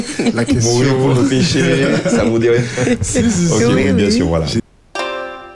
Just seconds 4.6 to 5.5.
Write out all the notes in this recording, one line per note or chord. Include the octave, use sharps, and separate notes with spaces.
C4 F4 G4 D5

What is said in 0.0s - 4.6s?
La question- mourir pour nos péchés, ça vous dirait Si, oui, bien oui. sûr, voilà. Jésus.